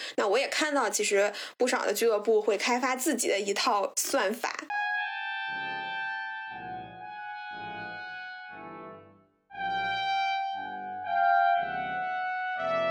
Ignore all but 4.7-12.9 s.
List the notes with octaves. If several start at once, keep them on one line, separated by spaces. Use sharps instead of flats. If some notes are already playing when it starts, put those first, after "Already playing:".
Already playing: F#5 G#5
G5 A5
D2 C#3 F3 G#3 C4
C2 A#2 F3 G#3 F#5 G#5
F#5 G#5
A1 G#2 F3 G#3
G1 G2 E3 A3
A#1 A#2 F#3 F5 G5
G1 G2 D3 F#5 G#5
F5 G5
D#2 C#3 F3 G#3 C4 E5 F#5
F2 C3 F3 A#3 D5 E5